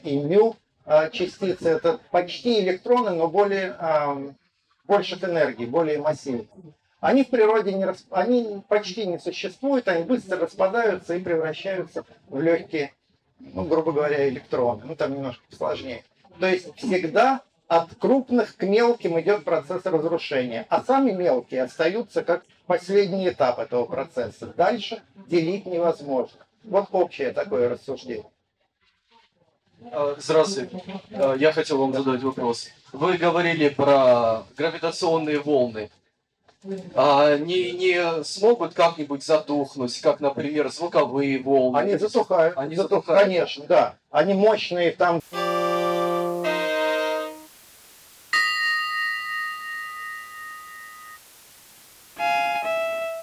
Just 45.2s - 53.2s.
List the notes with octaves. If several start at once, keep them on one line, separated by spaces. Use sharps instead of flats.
F3 G4 D5
D#4 A#4 C5 D#5
D#6 A#6 B6
F5 G#5
E5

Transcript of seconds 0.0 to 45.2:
и мю а, частицы. Это почти электроны, но более а, больших энергий, более массивных. Они в природе не расп- они почти не существуют, они быстро распадаются и превращаются в легкие, ну, грубо говоря, электроны. Ну, там немножко сложнее. То есть всегда от крупных к мелким идет процесс разрушения, а сами мелкие остаются как последний этап этого процесса. Дальше делить невозможно. Вот общее такое рассуждение. А, Здравствуйте. А, Я хотел вам задать вопрос. Вы говорили про гравитационные волны. А Они не смогут как-нибудь затухнуть, как, например, звуковые волны? Они затухают. Они Затух- затухают. Конечно, да. Они мощные там,